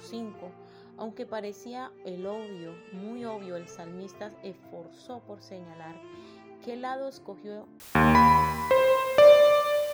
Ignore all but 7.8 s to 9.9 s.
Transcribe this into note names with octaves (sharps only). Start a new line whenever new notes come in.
D#2
B5
C5
D5